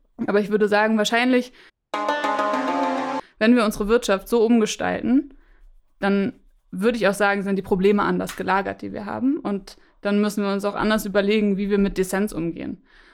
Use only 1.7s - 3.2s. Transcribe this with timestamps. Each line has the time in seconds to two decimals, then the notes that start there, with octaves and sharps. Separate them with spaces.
1.94 G#3 D4
2.08 D4
2.23 G#3 C#4
2.39 G#3
2.53 D3 C4
2.68 F3
2.83 D3
2.98 D3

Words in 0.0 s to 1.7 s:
Aber ich würde sagen, wahrscheinlich,